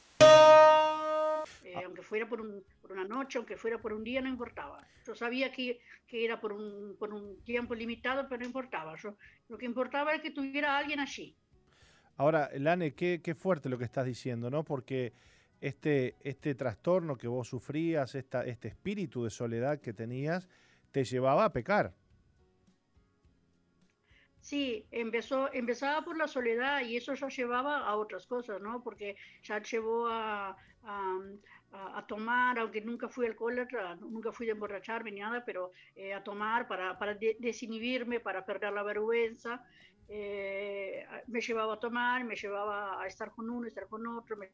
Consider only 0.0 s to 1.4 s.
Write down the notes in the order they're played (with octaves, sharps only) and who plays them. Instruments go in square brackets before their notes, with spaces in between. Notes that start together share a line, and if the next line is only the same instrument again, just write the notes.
[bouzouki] D#4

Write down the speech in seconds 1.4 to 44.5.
Eh, Aunque fuera por, un- por una noche, aunque fuera por un día, no importaba. Yo sabía que, que era por un, por un tiempo limitado, pero no importaba. Yo, lo que importaba era que tuviera a alguien allí. Ahora, Lane, qué, qué fuerte lo que estás diciendo, ¿no? Porque este, este trastorno que vos sufrías, esta, este espíritu de soledad que tenías, te llevaba a pecar. Sí, empezó, empezaba por la soledad y eso ya llevaba a otras cosas, ¿no? Porque ya llevó a, a, tomar, aunque nunca fui alcohólatra, nunca fui de emborracharme ni nada, pero eh, a tomar para, para de- desinhibirme, para perder la vergüenza. Eh, me llevaba a tomar, me llevaba a estar con uno, estar con otro, me